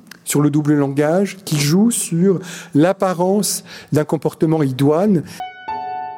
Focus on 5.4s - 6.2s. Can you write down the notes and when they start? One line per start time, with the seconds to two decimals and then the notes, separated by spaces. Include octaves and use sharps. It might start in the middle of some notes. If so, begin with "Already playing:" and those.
Already playing: F#5
5.68 A5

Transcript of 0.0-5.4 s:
sur le double langage, qui joue sur l'apparence d'un comportement idoine,